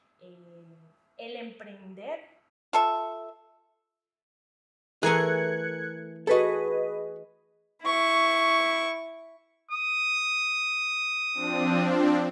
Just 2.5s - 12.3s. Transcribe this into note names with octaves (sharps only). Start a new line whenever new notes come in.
F4 A4 E5
E3 A3 G#4 A#4 G#5 F#6 G#6 C#7
F#4 G#4 A4 B4 D#5
E4 C#6
D#6
F3 C4 D4